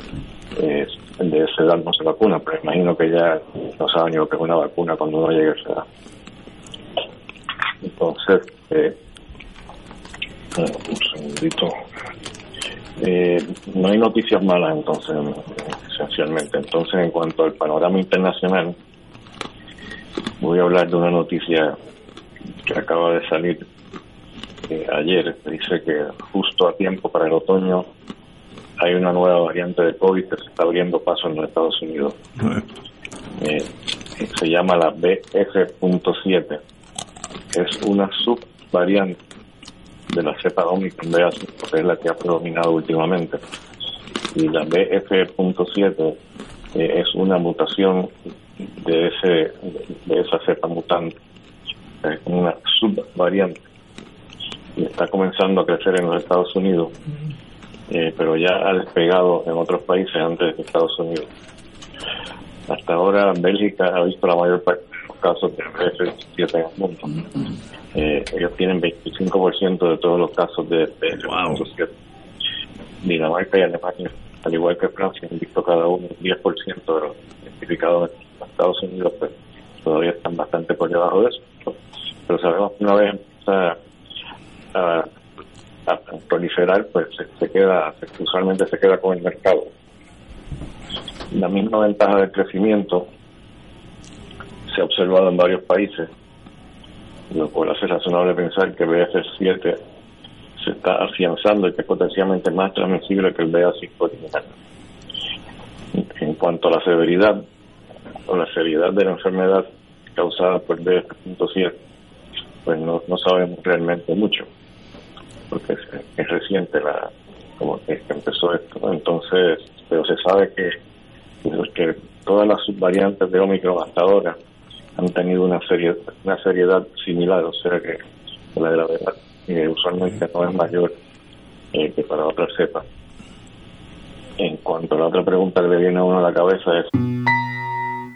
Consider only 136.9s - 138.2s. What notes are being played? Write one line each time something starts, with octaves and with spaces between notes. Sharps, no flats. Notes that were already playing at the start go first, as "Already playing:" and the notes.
B2
A#5 B6